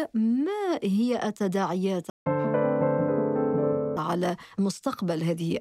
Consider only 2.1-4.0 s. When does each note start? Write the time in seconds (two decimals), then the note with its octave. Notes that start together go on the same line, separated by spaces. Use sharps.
2.26 D3 A4 C5
2.44 A3
2.54 B4 D5
2.63 C4
2.80 D3 A4 C5
2.99 D3
3.08 G#4 B4
3.18 A3
3.35 C4 A4 C5
3.54 D3 D5
3.63 A4 C5
3.72 D3